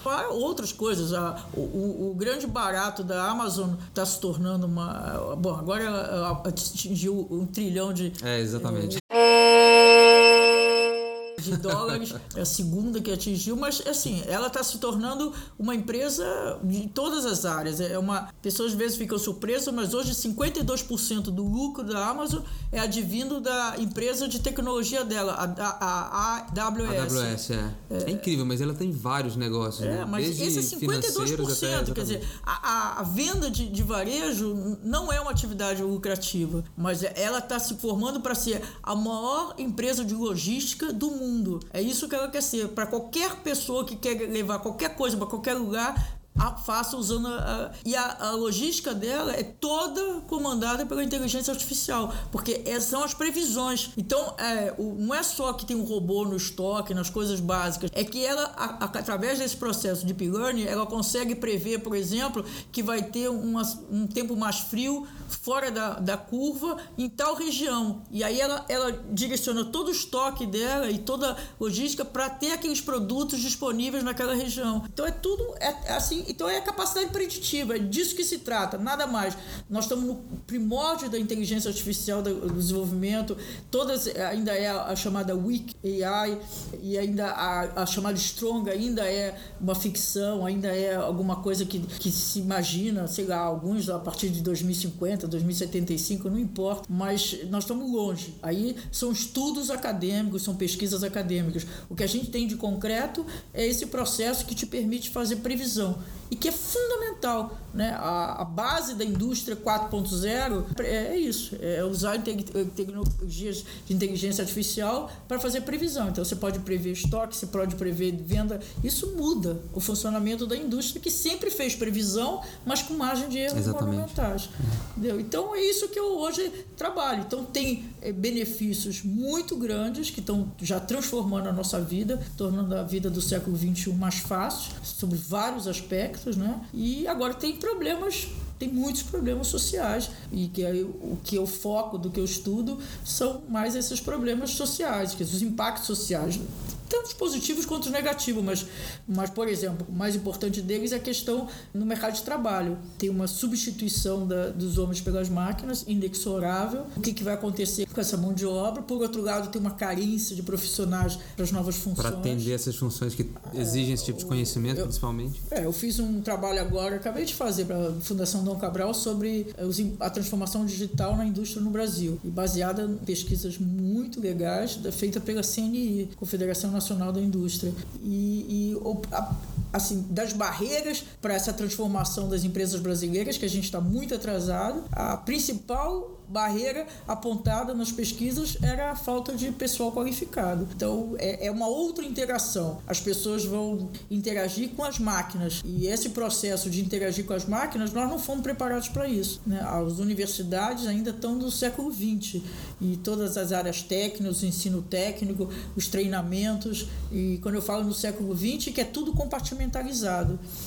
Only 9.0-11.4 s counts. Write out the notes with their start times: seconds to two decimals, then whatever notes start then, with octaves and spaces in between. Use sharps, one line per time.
9.13 A#3 E7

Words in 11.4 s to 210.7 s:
de dólares, é a segunda que atingiu, mas assim, ela está se tornando uma empresa de todas as áreas. É uma pessoas às vezes ficam surpresas, mas hoje 52% do lucro da Amazon é advindo da empresa de tecnologia dela, a, a, a AWS. AWS, é. é. é. incrível, mas ela tem vários negócios. É, né? mas Desde esse é 52%, até, quer dizer, a, a venda de, de varejo não é uma atividade lucrativa, mas ela está se formando para ser a maior empresa de logística do mundo. É isso que ela quer ser. Para qualquer pessoa que quer levar qualquer coisa para qualquer lugar, faça usando a, e a, a, logística dela é toda comandada pela inteligência artificial, porque são as previsões. Então, é, o, não é só que tem um robô no estoque, nas coisas básicas, é que ela, a, através desse processo de deep learning, ela consegue prever, por exemplo, que vai ter uma, um tempo mais frio fora da, da curva em tal região. E aí ela, ela direciona todo o estoque dela e toda a logística para ter aqueles produtos disponíveis naquela região. Então é tudo é, assim então é capacidade preditiva, é disso que se trata, nada mais. Nós estamos no primórdio da inteligência artificial do desenvolvimento, todas ainda é a chamada weak AI e ainda a, a chamada strong ainda é uma ficção, ainda é alguma coisa que, que se imagina, sei lá, alguns a partir de 2050, 2075, não importa, mas nós estamos longe. Aí são estudos acadêmicos, são pesquisas acadêmicas. O que a gente tem de concreto é esse processo que te permite fazer previsão e que é fundamental. Né? A, a base da indústria 4.0 é isso, é usar tecnologias de inteligência artificial para fazer previsão. Então você pode prever estoque, você pode prever venda. Isso muda o funcionamento da indústria que sempre fez previsão, mas com margem de erro. Entendeu? Então é isso que eu hoje trabalho. Então tem é, benefícios muito grandes que estão já transformando a nossa vida, tornando a vida do século XXI mais fácil, sobre vários aspectos né? E agora tem problemas, tem muitos problemas sociais e que é, o que eu foco do que eu estudo são mais esses problemas sociais, que os impactos sociais tanto positivos quanto negativos, mas, mas, por exemplo, o mais importante deles é a questão no mercado de trabalho. Tem uma substituição da, dos homens pelas máquinas, inexorável. O que, que vai acontecer com essa mão de obra? Por outro lado, tem uma carência de profissionais para as novas funções. Para atender essas funções que exigem é, esse tipo de conhecimento, eu, principalmente? É, eu fiz um trabalho agora, acabei de fazer para a Fundação Dom Cabral sobre a transformação digital na indústria no Brasil, e baseada em pesquisas muito legais, feitas pela CNI, Confederação Nacional Nacional da Indústria. E, e assim, das barreiras para essa transformação das empresas brasileiras, que a gente está muito atrasado, a principal barreira apontada nas pesquisas era a falta de pessoal qualificado. Então, é, é uma outra interação. As pessoas vão interagir com as máquinas. E esse processo de interagir com as máquinas, nós não fomos preparados para isso. Né? As universidades ainda estão no século XX. E todas as áreas técnicas, o ensino técnico, os treinamentos. E quando eu falo no século XX, que é tudo compartimentalizado.